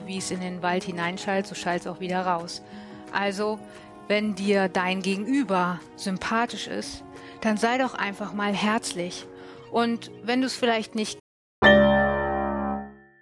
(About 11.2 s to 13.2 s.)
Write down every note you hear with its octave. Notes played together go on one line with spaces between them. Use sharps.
C#2 D5 A6 A#6 G7